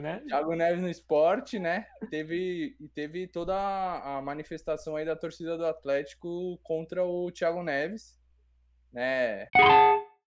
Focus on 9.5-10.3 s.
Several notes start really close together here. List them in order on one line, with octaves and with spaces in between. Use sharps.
F#5 G#4 B5 C6 A5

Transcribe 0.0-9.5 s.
né? Thiago Neves no esporte, né? Teve, e teve toda a manifestação aí da torcida do Atlético contra o Thiago Neves. Né?